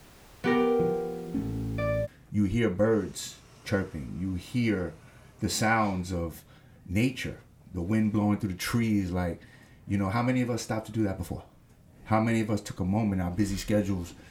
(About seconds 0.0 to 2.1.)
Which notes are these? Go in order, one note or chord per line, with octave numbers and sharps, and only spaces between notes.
B3 G4 A#4
F3
A1 A3 C#4
D5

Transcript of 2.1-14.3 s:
you hear birds chirping. You hear the sounds of nature, the wind blowing through the trees. Like, you know, how many of us stopped to do that before? How many of us took a moment our busy schedules